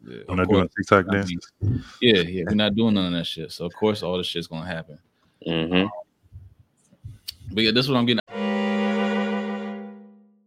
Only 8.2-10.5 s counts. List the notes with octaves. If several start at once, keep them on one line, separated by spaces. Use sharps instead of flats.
G#3 G4 A#4 B4 C#5 F5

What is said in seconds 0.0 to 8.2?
yeah. I'm not doing TikTok I mean, Yeah, yeah, we're not doing none of that shit. So of course all this shit's gonna happen. Mm-hmm. But yeah, this is what I'm getting.